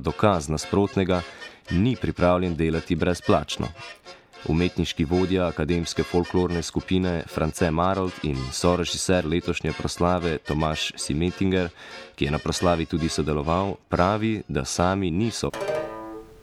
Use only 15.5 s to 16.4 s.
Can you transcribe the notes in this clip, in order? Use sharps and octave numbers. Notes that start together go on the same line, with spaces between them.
A2
G3
D#3
A2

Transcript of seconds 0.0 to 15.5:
dokaz nasprotnega, ni pripravljen delati brezplačno. Umetniški vodja akademske folklorne skupine France Marold in sorežiser letošnje proslave Tomaš Simetinger, ki je na proslavi tudi sodeloval, pravi, da sami niso